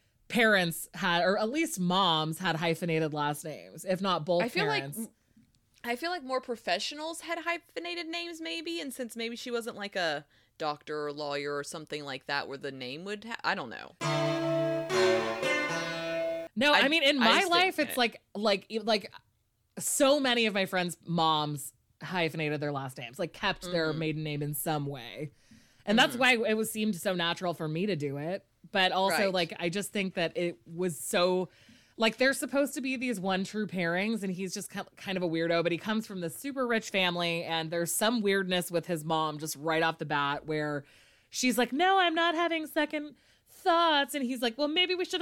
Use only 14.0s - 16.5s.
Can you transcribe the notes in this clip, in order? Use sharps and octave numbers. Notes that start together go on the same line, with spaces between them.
D3 E4
A2 F4 F#4
D4 C5
E3